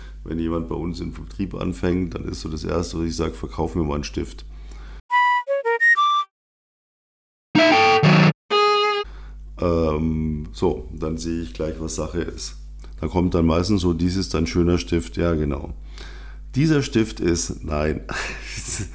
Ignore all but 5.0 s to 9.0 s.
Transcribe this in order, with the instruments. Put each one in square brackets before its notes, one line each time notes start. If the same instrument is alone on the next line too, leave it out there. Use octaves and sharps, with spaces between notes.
[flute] B5
C#5
A#4
A#6
D6
[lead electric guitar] D#4 E5
A4 G5
D#3 F#3
[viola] G#4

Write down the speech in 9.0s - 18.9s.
Ähm, so, dann sehe ich gleich, was Sache ist. Da kommt dann meistens so, dies ist ein schöner Stift. Ja, genau. Dieser Stift ist, nein.